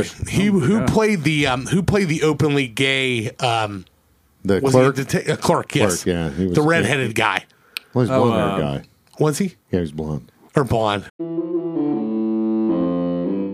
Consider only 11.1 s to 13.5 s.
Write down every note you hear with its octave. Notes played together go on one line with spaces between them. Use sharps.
E3
F3
F3
E3
D3
A2
F2
G2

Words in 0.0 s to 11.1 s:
push. He who yeah. played the um, who played the openly gay um, The Was clerk. he a, deta- a clerk? Yes. Clerk, yeah, he was- the redheaded guy. well, he's Oh, blonde uh, guy. Was he Yeah, he's blonde. or blonde?